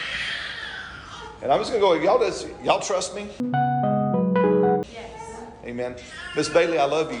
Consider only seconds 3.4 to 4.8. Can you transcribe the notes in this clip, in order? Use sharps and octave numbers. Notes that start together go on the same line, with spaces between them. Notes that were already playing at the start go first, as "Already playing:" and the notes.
Already playing: B3
C#3 F#5
G#3 D#5
F#3 B4
B4
D#4 G#4
F#5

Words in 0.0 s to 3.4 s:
And I'm just gonna go, y'all just y'all trust me?